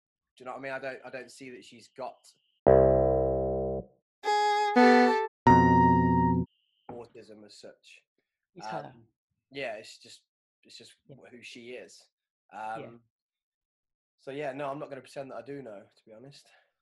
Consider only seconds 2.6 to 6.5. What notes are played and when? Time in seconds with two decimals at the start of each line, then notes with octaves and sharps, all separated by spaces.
2.67 C2
4.23 G#4
4.76 B3 G4 A4 A5
5.47 F2 B2 A#5